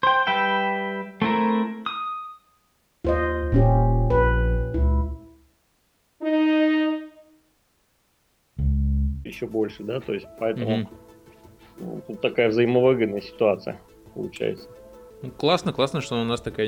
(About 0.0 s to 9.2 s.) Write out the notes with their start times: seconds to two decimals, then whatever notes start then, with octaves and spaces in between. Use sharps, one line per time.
0.03 C5 G5
0.27 G3 B4 E5 G5
1.22 A3 C4 E4 A#4
1.86 D#6
3.05 D#2 F4 C5 D#5
3.52 D#1 A#2 C#4 G4
4.10 A#1 B4
4.74 C#2 E4
6.22 D#4
8.59 C#2